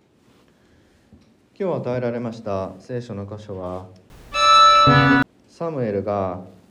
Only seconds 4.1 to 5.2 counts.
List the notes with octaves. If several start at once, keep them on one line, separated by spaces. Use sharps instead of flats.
D5 E6
C#3 B3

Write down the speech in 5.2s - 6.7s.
サムエルが